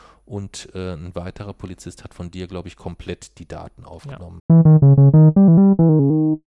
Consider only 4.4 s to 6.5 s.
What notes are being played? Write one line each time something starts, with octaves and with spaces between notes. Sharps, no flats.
E3
D#3
C#3
C#3
D#3
G3
E3
G3
E3
D#3
C#3
D#3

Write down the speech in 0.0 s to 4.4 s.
Und äh, ein weiterer Polizist hat von dir, glaube ich, komplett die Daten aufgenommen.